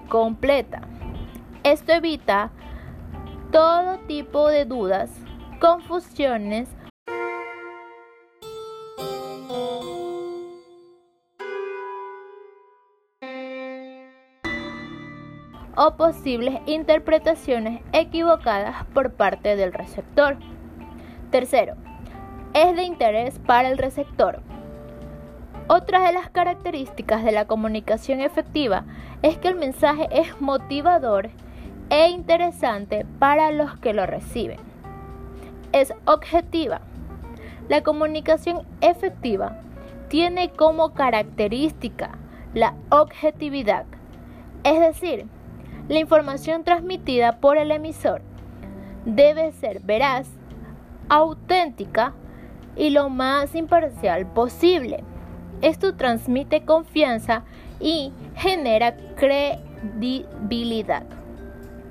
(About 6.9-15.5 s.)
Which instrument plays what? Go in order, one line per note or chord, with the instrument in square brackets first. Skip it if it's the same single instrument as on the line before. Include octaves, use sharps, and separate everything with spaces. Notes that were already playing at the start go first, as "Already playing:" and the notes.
[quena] F4 [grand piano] A#4
[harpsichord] A4
C4 G4 D#5
A#3 B3
F4
[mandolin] G4 G#4 B4
[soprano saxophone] C4
[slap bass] D1 A#3 D4 [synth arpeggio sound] E4 D#6 [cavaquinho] D5 [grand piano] B6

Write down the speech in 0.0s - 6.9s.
completa. Esto evita todo tipo de dudas confusiones